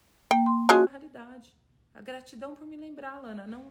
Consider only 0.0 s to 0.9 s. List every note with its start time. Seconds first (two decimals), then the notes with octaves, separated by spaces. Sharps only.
0.31 A#3 G5
0.46 C6
0.69 F3 G#3 C#4 F#4